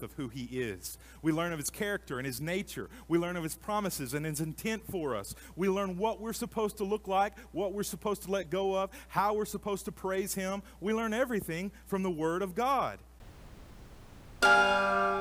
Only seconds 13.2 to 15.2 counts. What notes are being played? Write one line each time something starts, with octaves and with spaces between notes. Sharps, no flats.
G3 F5 G#5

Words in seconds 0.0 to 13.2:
of who He is. We learn of His character and His nature. We learn of His promises and His intent for us. We learn what we're supposed to look like, what we're supposed to let go of, how we're supposed to praise Him. We learn everything from the Word of God.